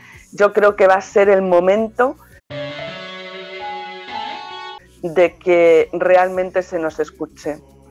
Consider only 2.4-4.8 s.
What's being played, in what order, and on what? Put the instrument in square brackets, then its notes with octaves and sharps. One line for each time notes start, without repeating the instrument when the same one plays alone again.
[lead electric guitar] C#3 [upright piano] D5
[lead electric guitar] D3
[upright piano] E5
[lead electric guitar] F#3
[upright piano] G#5
[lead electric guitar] B3 [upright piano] G#5
[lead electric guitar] A3 [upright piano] A5
[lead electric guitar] F#4
F#4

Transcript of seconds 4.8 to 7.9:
de que realmente se nos escuche.